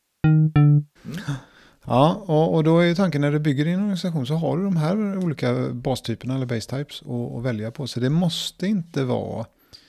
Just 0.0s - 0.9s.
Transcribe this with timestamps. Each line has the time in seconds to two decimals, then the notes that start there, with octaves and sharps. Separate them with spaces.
0.24 D#3
0.56 D3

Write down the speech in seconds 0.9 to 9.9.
Mm. Ja, och, och då är tanken när du bygger din organisation så har du de här olika bastyperna eller base types att, välja på. Så det måste inte vara